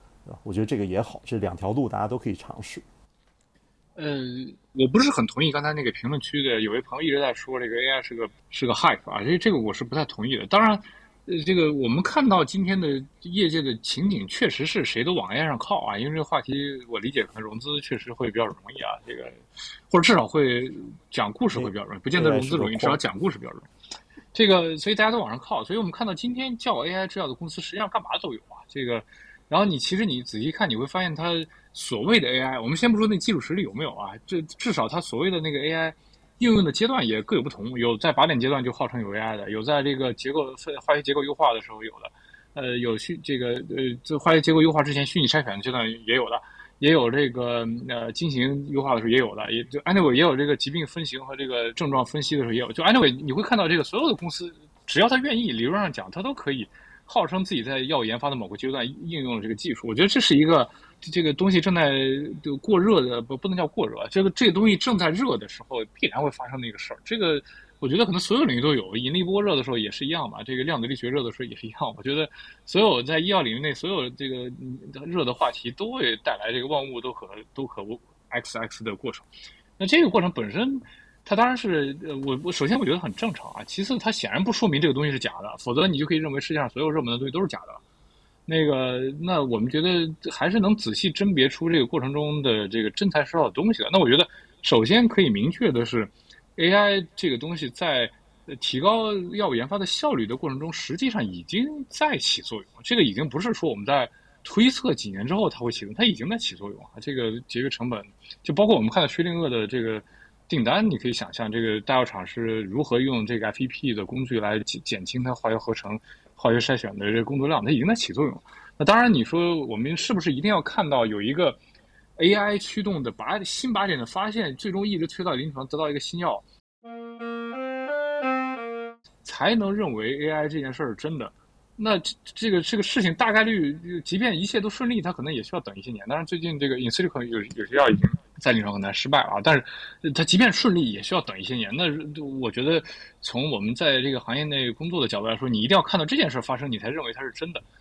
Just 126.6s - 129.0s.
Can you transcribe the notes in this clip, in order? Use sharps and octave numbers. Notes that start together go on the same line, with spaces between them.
A#3
A#3
C4
D4
C4
A#3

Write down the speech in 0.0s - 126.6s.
啊，我觉得这个也好，这两条路大家都可以尝试。嗯，我不是很同意刚才那个评论区的有位朋友一直在说这个 AI 是个是个 hype 啊，这这个我是不太同意的。当然，呃，这个我们看到今天的业界的情景，确实是谁都往 AI 上靠啊，因为这个话题 我理解可能融资确实会比较容易啊，这个或者至少会讲故事会比较容易，不见得融资容易，至少讲故事比较容易。这个，所以大家都往上靠，所以我们看到今天叫 AI 制药的公司，实际上干嘛都有啊。这个，然后你其实你仔细看，你会发现它 所谓的 AI，我们先不说那技术实力有没有啊，这至少它所谓的那个 AI 应用的阶段也各有不同。有在靶点阶段就号称有 AI 的，有在这个结构 化学结构优化的时候有的，呃，有虚这个呃，这化学结构优化之前虚拟筛选的阶段也有的。也有这个呃，进行优化的时候也有的，也就 anyway 也有这个疾病分型和这个症状分析的时候也有。就 anyway 你会看到这个所有的公司，只要他愿意，理论上讲他都可以号称自己在药物研发的某个阶段应用了这个技术。我觉得这是一个这个东西正在就过热的不不能叫过热，这个这个东西正在热的时候必然会发生那个事儿。这个。我觉得可能所有领域都有，引力波热的时候也是一样吧，这个量子力学热的时候也是一样。我觉得所有在医药领域内所有这个热的话题都会带来这个万物都可都可 X X 的过程。那这个过程本身，它当然是呃我我首先我觉得很正常啊，其次它显然不说明这个东西是假的，否则你就可以认为世界上所有热门的东西都是假的。那个那我们觉得还是能仔细甄别出这个过程中的这个真材实料的东西的。那我觉得首先可以明确的是。AI 这个东西在 提高药物研发的效率的过程中，实际上已经在起作用。这个已经不是说我们在推测几年之后它会启动，它已经在起作用啊。这个节约成本，就包括我们看到薛定谔的这个 订单，你可以想象这个大药厂是如何用这个 FEP 的工具来减减轻它化学合成、化学筛选的这个工作量，它已经在起作用。那当然，你说我们是不是一定要看到有一个？AI 驱动的靶新靶点的发现，最终一直推到临床，得到一个新药，